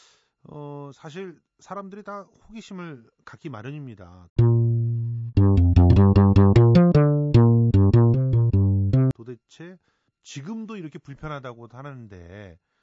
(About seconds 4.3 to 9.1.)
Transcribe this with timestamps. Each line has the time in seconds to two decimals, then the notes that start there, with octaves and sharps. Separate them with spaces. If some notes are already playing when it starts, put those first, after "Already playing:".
4.39 A#2
5.37 G2
5.57 F2
5.76 F2
5.90 A#2
5.96 G2
6.16 G2
6.36 G2
6.56 A#2
6.75 F3
6.95 D3
7.34 A#2
7.74 G2
7.93 A#2
8.14 C3
8.33 A#2
8.53 G2
8.93 C3